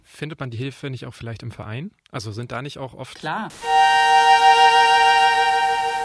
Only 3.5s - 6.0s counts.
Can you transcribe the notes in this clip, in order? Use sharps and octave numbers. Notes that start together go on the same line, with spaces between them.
A#4 G5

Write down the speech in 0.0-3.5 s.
Findet man die Hilfe nicht auch vielleicht im Verein? Also sind da nicht auch oft Klar.